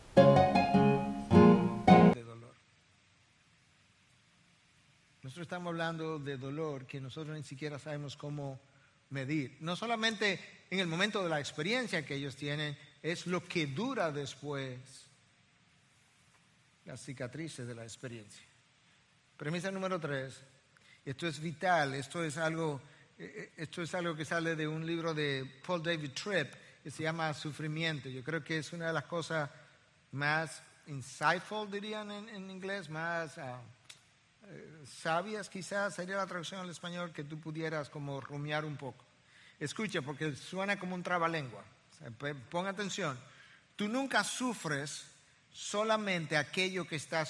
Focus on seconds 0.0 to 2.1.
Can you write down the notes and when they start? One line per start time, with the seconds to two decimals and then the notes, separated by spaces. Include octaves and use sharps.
0.16 C#3 G#3 C#5 F5
0.36 D#5 F#5
0.55 F5 G#5
0.74 C#3 G#3
1.31 A#2 F3 G#3
1.87 A#2 F3 G#3 D#5 F#5